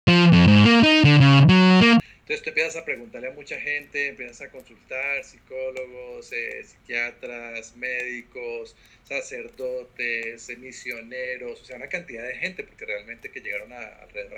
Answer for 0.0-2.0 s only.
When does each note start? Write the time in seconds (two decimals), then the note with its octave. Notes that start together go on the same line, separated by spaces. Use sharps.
0.08 F3
0.33 F2
0.48 G#2
0.65 A#3
0.83 D#4
1.04 D3
1.20 C#3
1.49 F#3
1.81 A#3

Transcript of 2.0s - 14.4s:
Entonces tú empiezas a preguntarle a mucha gente, empiezas a consultar psicólogos, eh, psiquiatras, médicos, sacerdotes, eh, misioneros, o sea, una cantidad de gente, porque realmente que llegaron a, alrededor